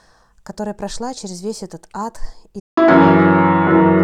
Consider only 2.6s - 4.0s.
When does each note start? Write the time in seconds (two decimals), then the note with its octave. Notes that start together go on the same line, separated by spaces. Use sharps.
2.77 E4
2.88 F#2 E3 C#4
3.67 F#2 E3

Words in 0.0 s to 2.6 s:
которая прошла через весь этот ад и